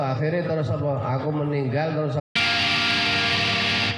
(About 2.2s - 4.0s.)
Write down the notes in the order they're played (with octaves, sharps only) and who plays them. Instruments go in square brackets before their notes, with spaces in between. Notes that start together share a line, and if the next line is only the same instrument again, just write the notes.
[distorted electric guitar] G2 A#3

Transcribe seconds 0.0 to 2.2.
akhirnya terus apa? Aku meninggal terus